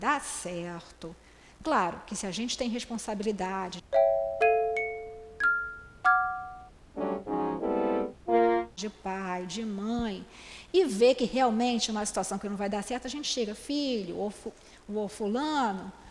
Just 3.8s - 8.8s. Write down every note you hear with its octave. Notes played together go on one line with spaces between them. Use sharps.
C#5 E5 G5
A4 F5 G#6 D#7
C#7
F6 G#6
F#5 D6 F6 G#6
F#3 G3 A3 C#4 D4
G#2 F3 F#3 G#3 C#4 D#4
G3 G#3 B3 C4 E4 A4
A#3 F4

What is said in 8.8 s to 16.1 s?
de pai, de mãe, e vê que realmente é uma situação que não vai dar certo, a gente chega, filho, ou, ou fulano,